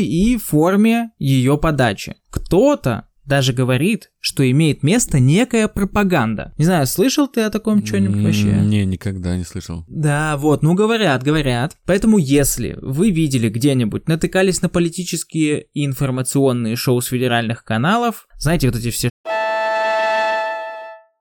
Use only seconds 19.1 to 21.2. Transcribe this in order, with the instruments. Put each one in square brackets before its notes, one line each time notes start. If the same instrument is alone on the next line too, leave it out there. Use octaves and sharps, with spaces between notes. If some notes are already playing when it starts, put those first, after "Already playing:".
[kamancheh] E5 A5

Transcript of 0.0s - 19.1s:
и форме ее подачи. Кто-то даже говорит, что имеет место некая пропаганда. Не знаю, слышал ты о таком что-нибудь вообще? Не, никогда не слышал. Да, вот, ну говорят, говорят. Поэтому если вы видели где-нибудь, натыкались на политические и информационные шоу с федеральных каналов, знаете, вот эти все